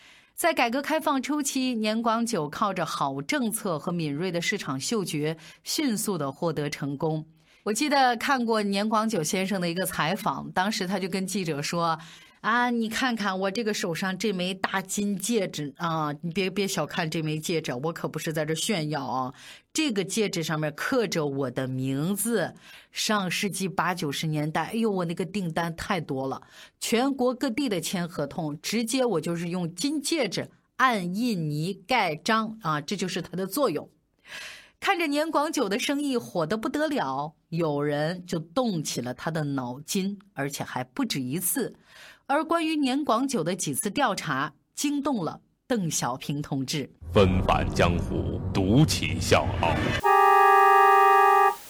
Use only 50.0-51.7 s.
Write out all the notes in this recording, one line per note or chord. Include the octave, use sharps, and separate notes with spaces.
G4 G#4 G#5 A#5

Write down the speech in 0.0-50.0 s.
在改革开放初期，年广久靠着好政策和敏锐的市场嗅觉，迅速的获得成功。我记得看过年广久先生的一个采访，当时他就跟记者说。啊，你看看我这个手上这枚大金戒指啊！你别别小看这枚戒指，我可不是在这炫耀啊！这个戒指上面刻着我的名字。上世纪八九十年代，哎呦，我那个订单太多了，全国各地的签合同，直接我就是用金戒指按印泥盖章啊，这就是它的作用。看着年广久的生意火得不得了，有人就动起了他的脑筋，而且还不止一次。而关于年广久的几次调查，惊动了邓小平同志。纷返江湖，独起笑傲，